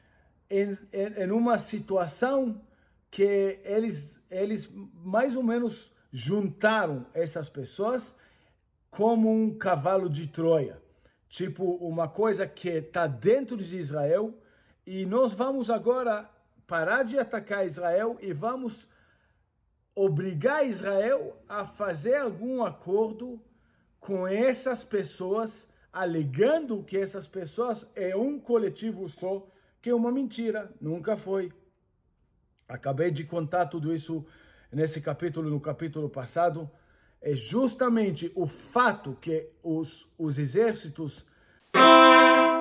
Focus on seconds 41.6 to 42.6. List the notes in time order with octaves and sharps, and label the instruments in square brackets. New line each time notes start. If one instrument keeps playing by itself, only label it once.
[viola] C4 E4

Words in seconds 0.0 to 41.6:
em, em uma situação que eles, eles mais ou menos juntaram essas pessoas como um cavalo de Troia. Tipo uma coisa que está dentro de Israel e nós vamos agora parar de atacar Israel e vamos obrigar Israel a fazer algum acordo com essas pessoas, alegando que essas pessoas é um coletivo só, que é uma mentira, nunca foi. Acabei de contar tudo isso nesse capítulo, no capítulo passado. É justamente o fato que os, os exércitos